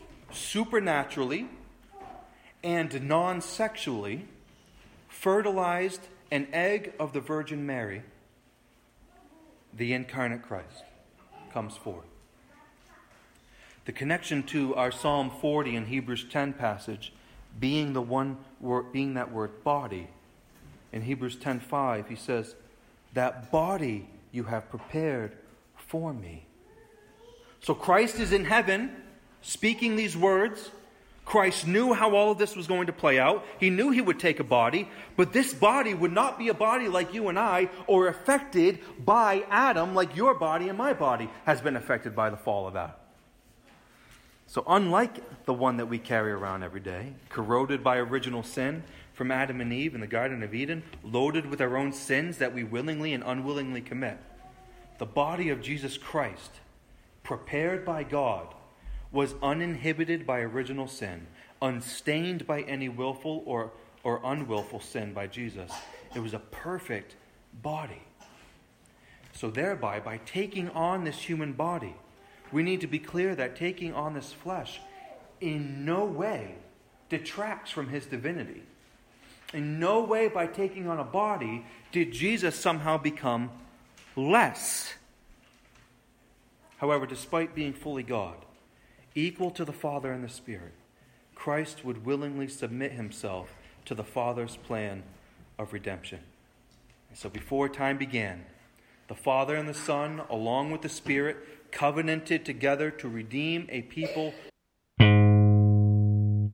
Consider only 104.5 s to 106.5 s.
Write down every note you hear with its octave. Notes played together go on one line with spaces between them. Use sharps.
G#2